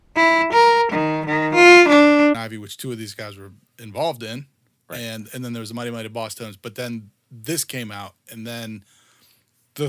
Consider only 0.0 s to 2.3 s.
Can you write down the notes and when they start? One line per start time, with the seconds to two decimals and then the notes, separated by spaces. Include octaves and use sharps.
0.16 E4
0.53 A#4
0.92 D#3
1.26 D#3
1.55 F4
1.88 D4